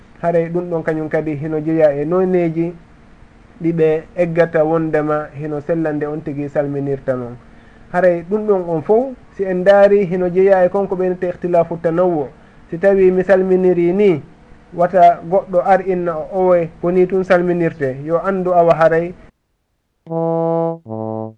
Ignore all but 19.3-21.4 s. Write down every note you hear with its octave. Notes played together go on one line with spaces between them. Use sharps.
E3
A2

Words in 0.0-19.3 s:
haray ɗum ɗon kañum kadi hino jeeya e noneji ɗiɓe eggata wondema hino sellande on tigui salminirta noon haray ɗum ɗon on fof si en daari hino jeeya e konko ɓeynete ihtilafu tanawwo si tawi mi salminiri ni wata goɗɗo ar inna o owe ko ni tun salminirte yo andu awa haray